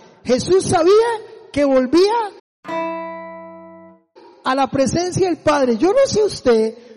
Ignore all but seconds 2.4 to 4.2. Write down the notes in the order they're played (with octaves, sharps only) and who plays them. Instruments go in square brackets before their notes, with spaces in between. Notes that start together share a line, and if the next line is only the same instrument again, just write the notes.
[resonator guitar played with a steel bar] F#2 E4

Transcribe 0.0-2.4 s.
Jesús sabía que volvía